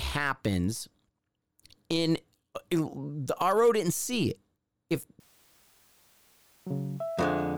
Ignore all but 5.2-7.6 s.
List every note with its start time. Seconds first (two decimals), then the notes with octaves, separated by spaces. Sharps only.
6.67 C#3 F#3
7.00 E5
7.18 F2 D3 G#3